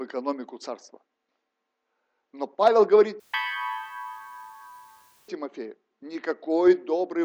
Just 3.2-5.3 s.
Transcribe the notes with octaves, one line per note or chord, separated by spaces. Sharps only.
A5 B5 C#6 D#6 G6 G#6